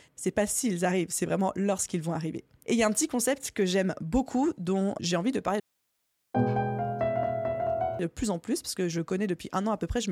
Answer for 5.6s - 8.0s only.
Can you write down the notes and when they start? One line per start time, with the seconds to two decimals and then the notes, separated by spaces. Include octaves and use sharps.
6.34 B2 G#3 B3 G5
6.56 G5
6.79 F5
7.01 E5
7.16 F5
7.23 E5
7.45 E5
7.60 F5
7.67 E5
7.81 F#5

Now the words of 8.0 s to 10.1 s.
de plus en plus, parce que je connais depuis un an à peu près, je